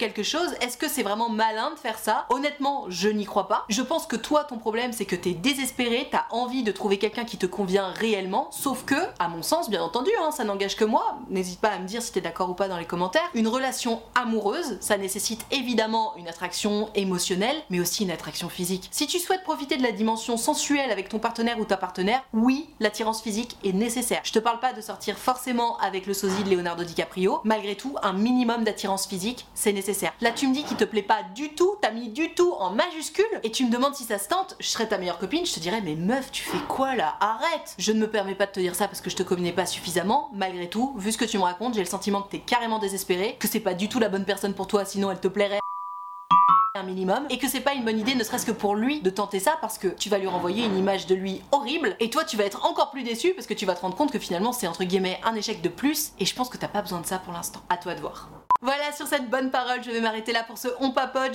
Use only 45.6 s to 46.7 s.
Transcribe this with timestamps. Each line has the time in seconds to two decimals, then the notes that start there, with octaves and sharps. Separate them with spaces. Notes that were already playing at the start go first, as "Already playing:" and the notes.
Already playing: B5 D6
46.31 B5 D6
46.49 C#6 E6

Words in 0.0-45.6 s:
quelque chose? Est-ce que c'est vraiment malin de faire ça? Honnêtement, je n'y crois pas. Je pense que toi, ton problème, c'est que t'es désespéré, t'as envie de trouver quelqu'un qui te convient réellement, sauf que, à mon sens, bien entendu, hein, ça n'engage que moi, n'hésite pas à me dire si t'es d'accord ou pas dans les commentaires, une relation amoureuse, ça nécessite évidemment une attraction émotionnelle, mais aussi une attraction physique. Si tu souhaites profiter de la dimension sensuelle avec ton partenaire ou ta partenaire, oui, l'attirance physique est nécessaire. Je te parle pas de sortir forcément avec le sosie de Leonardo DiCaprio, malgré tout, un minimum d'attirance physique, c'est nécessaire. Là, tu me dis qu'il te plaît pas du tout, t'as mis du tout en majuscule, et tu me demandes si ça se tente, je serais ta meilleure copine, je te dirais, mais meuf, tu fais quoi là? Arrête! Je ne me permets pas de te dire ça parce que je te connais pas suffisamment, malgré tout, vu ce que tu me racontes, j'ai le sentiment que t'es carrément désespéré, que c'est pas du tout la bonne personne pour toi, sinon elle te plairait